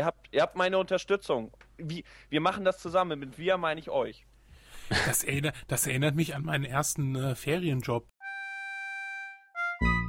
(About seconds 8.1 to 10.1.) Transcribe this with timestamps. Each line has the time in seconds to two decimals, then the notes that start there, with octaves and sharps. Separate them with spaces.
8.23 G5
9.56 F5
9.81 A#1 B5 D#6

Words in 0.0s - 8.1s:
habt, ihr habt meine Unterstützung. Wie, wir machen das zusammen. Mit wir meine ich euch. Das erinnert, das erinnert mich an meinen ersten äh, Ferienjob